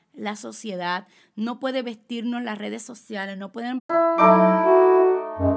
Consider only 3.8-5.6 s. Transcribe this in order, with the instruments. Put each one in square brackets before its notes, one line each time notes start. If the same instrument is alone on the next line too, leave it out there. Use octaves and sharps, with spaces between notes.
[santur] E4
[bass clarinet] F#3 [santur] A3 D#4 D6 [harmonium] E4
[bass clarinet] F#4
[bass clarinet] F#2 [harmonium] G#3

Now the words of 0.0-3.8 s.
la sociedad, no puede vestirnos las redes sociales, no pueden